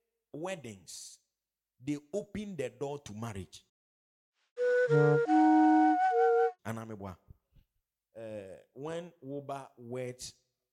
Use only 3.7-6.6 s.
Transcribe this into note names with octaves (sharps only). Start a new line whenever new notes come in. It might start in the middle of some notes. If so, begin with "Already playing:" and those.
B4
D3 A#4
D#4 F#5
A#4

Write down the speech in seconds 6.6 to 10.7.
I'm uh, when Woba wed